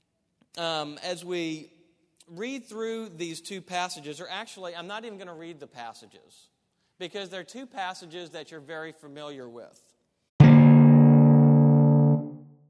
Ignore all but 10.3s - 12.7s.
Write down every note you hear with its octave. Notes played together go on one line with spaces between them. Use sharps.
D3 A#3